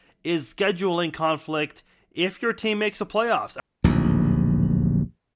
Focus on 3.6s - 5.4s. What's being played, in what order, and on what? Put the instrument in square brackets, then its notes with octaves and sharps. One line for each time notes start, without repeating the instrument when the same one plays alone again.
[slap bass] D1 A#1 D#2